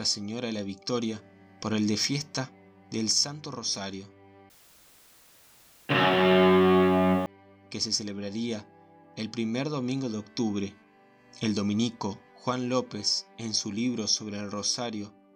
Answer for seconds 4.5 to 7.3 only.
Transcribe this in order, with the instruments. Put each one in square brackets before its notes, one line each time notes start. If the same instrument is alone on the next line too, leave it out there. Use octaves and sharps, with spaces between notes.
[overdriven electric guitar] C#2 F#2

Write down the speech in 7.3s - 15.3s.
que se celebraría el primer domingo de octubre el dominico Juan López, en su libro sobre el Rosario